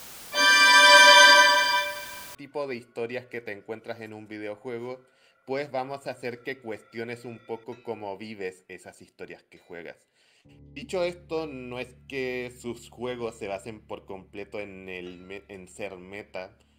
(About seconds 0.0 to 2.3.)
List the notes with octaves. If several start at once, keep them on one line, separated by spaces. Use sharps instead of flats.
D5 B5 D6 G6 A6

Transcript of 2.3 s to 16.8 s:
tipo de historias que te encuentras en un videojuego, pues vamos a hacer que cuestiones un poco cómo vives esas historias que juegas. Dicho esto, no es que sus juegos se basen por completo en, el, en ser meta,